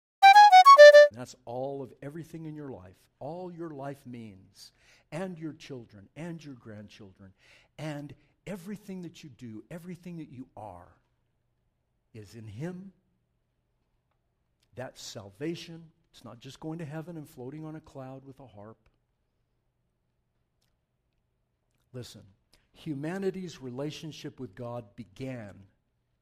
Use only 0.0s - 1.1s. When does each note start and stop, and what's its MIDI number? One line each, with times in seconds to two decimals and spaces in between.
0.23 0.32 79
0.34 0.50 80
0.51 0.61 78
0.65 0.76 85
0.78 0.89 74
0.93 1.03 74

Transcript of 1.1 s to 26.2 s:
That's all of everything in your life. All your life means, and your children, and your grandchildren, and everything that you do, everything that you are, is in Him. That's salvation. It's not just going to heaven and floating on a cloud with a harp. Listen, humanity's relationship with God began.